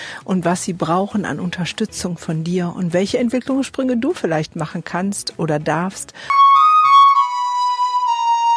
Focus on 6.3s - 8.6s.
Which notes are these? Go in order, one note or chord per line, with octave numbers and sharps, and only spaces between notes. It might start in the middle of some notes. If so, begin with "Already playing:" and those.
Already playing: C#6
D#6
C#6
C#6
B5
A#5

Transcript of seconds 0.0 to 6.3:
und was sie brauchen an Unterstützung von dir und welche Entwicklungssprünge du vielleicht machen kannst oder darfst,